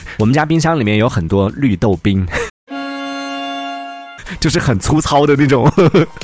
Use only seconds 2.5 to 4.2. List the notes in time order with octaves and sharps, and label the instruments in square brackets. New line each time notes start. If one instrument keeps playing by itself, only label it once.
[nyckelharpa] C#4 F5